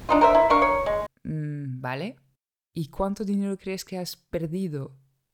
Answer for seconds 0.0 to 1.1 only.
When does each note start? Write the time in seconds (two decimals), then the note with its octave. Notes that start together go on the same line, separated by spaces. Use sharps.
0.09 D4 D#4 F4
0.21 A#4 C5 E5
0.35 E4
0.50 D4 A#4 F5 C#6
0.62 C#5
0.86 G#3